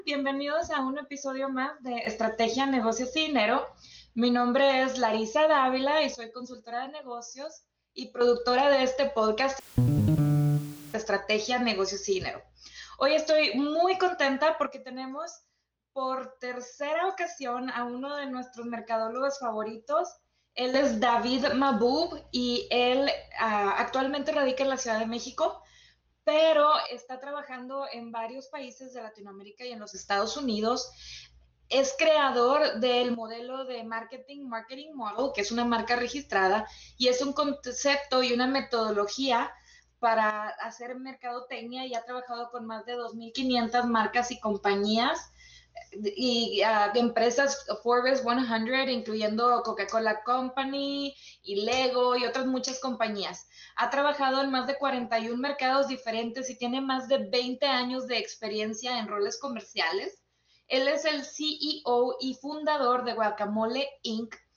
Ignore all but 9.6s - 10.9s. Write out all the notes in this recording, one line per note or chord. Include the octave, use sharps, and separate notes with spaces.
B2
D3
G#2
D#3
D3